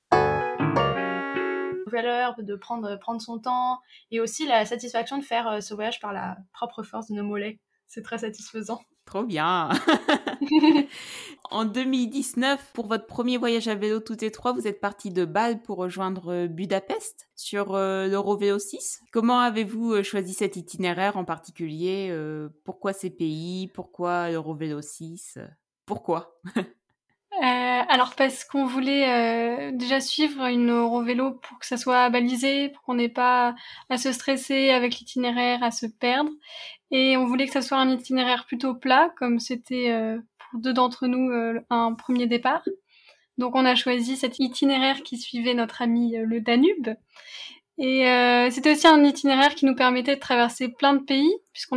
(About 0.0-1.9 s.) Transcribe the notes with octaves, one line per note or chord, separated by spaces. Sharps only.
D2 G2 B3 F#4 A4 G#5
B4
A2 D3 D#3 C#4 E4
C#2 F#3 A#4 C#5 D5 F5
C#4 G4 D#5
E4 F#4 G#4 A4